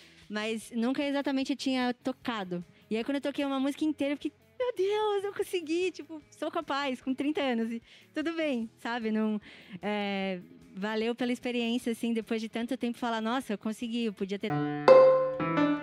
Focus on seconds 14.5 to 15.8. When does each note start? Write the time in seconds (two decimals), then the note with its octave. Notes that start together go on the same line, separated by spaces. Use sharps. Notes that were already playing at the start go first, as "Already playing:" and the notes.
Already playing: D3
14.88 C5
15.40 E3
15.57 D4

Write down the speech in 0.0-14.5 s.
mas nunca exatamente tinha tocado. E aí, quando eu toquei uma música inteira, eu fiquei, meu Deus, eu consegui, tipo, sou capaz, com 30 anos. E tudo bem, sabe? Não, é, valeu pela experiência, assim, depois de tanto tempo falar, nossa, eu consegui, eu podia ter